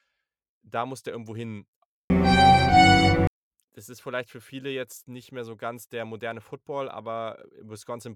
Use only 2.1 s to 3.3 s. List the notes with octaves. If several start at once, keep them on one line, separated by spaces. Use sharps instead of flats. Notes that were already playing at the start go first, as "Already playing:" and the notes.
Already playing: E2 C3 F#3
G5
G1 F#2 E3 F#5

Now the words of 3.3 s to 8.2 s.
Das ist vielleicht für viele jetzt nicht mehr so ganz der moderne Football, aber Wisconsin